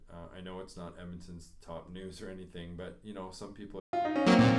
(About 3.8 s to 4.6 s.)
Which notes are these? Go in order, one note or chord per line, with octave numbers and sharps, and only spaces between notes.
F4
D#4
C#4
F#3 A#3 C4
A#2